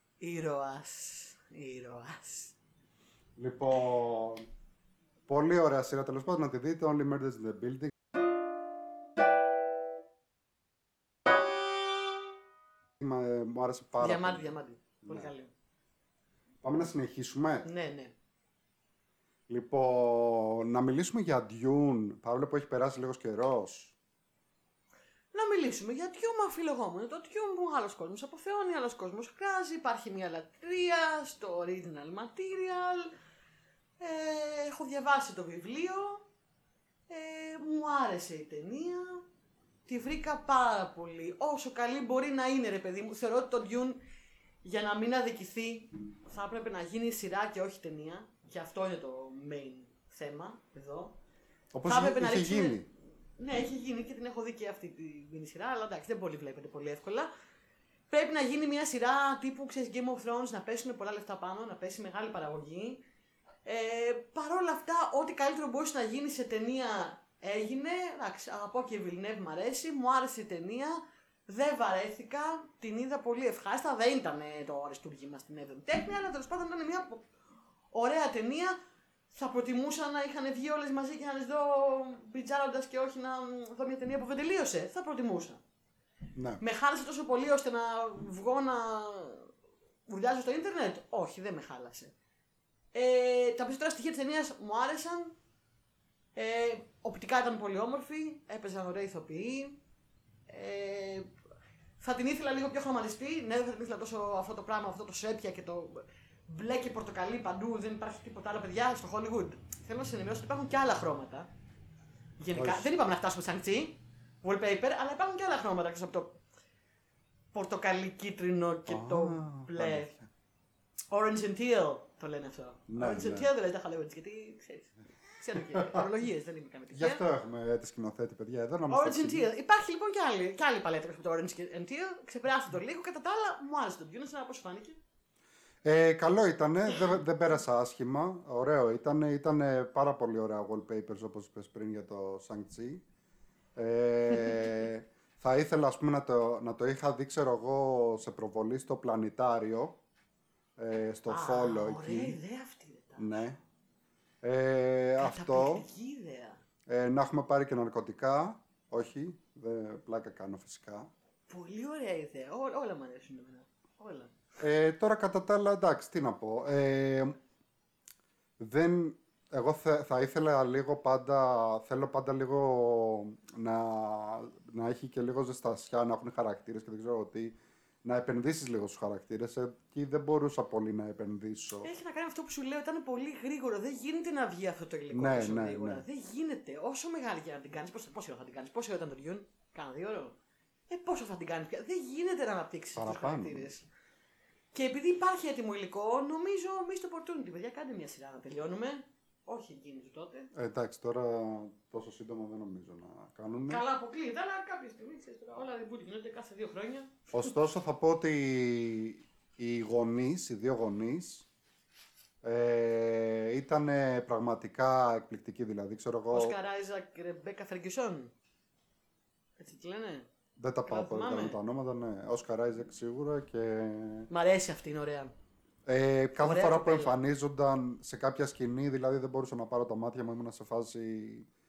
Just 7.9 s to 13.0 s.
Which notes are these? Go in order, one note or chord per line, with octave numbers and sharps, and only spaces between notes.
D4 F4 D#5
E4 B4 D5 G5
G4 C#5 D#5 F#5 B5